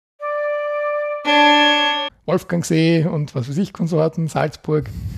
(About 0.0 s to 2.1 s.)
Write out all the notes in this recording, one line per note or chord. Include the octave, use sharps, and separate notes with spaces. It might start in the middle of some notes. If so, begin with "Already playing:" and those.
D5
D4 C#5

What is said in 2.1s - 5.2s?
Wolfgangsee und was weiß ich, Konsorten, Salzburg.